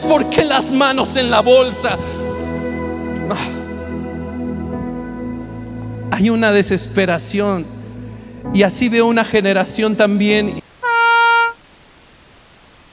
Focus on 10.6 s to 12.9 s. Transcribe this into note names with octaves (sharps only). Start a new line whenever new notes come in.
A#4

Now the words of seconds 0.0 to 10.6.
porque las manos en la bolsa? Hay una desesperación. Y así veo una generación también.